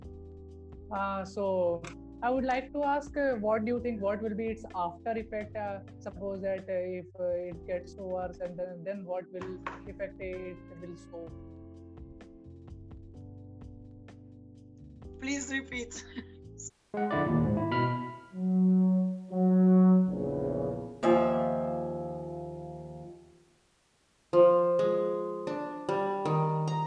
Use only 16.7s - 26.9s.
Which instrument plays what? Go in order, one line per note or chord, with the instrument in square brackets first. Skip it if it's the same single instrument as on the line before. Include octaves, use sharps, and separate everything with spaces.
[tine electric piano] G#3 F#5
F2 D3 E4 D5
D#2 A#2
G#2
E4
B2 B5 F6
[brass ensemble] F#3
F#3
A#1 E2 C#3
[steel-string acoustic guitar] D#2 F3 E5 G#5
[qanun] F3
G#3
D4
G3
D#3
A#5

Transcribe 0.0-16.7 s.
Uh, so I would like to ask, uh, what do you think? What will be its after effect? Uh, suppose that uh, if uh, it gets worse, and then, then what will effect it will show? Please repeat.